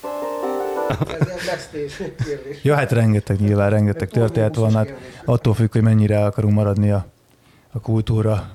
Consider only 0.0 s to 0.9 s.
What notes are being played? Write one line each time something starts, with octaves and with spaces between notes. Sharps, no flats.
D4 C5 E5 G#5
A#4 C5 D5
C4 G4 D5 F#5
A4 F#5
D4 E4 B4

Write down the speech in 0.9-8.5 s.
Ez ilyen backstage kérdés. Ja, hát rengeteg, nyilván rengeteg történet van, hát attól függ, hogy mennyire akarunk maradni a, a kultúra.